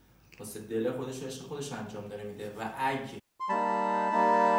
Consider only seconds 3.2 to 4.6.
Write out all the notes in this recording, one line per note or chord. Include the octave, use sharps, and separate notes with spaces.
C6
G3 A#3 D#4 A5 B5
G3 A#3 D#4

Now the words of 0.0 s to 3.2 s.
واسه دل خودش و عشق خودش انجام داره میده و اگه